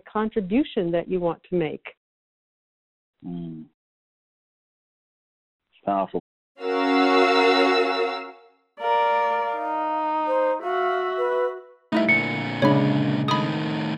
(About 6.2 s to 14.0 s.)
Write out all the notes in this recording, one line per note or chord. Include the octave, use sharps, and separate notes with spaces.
C#4 F#4 A#4 F5 E6
A#4 D5 F5
D#4
C5
F#4 E5 F5
B4
G3 A3 D#4 E4 E5
A#2 D3 C#7
C#3 G#3 D4 C#5 B5
A2 D#3 B5 D#6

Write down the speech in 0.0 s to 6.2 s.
contribution that you want to make? Mm. Powerful